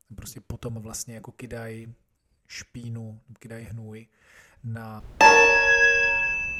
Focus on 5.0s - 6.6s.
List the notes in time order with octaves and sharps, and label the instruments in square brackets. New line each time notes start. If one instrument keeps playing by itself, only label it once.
[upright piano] A#4 C#5 A#5 [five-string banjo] A5 [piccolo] G#6 [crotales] E7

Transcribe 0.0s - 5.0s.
prostě potom vlastně jako kidají špínu, kidají hnůj, na,